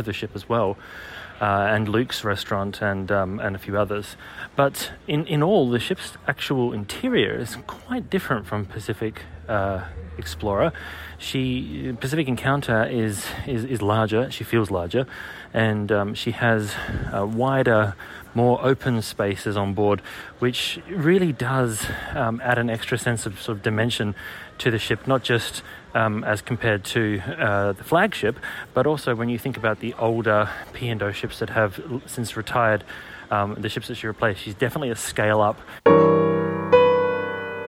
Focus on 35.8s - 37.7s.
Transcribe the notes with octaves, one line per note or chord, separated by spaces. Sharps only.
G2 E3 A#4 C#5
B4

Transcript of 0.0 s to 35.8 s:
of the ship as well uh, and Luke's restaurant and um, and a few others. But in, in all, the ship's actual interior is quite different from Pacific uh, Explorer. She Pacific Encounter is, is is larger. She feels larger, and um, she has wider, more open spaces on board, which really does um, add an extra sense of sort of dimension to the ship, not just um, as compared to uh, the flagship, but also when you think about the older P&O ships that have since retired, um, the ships that she replaced, she's definitely a scale up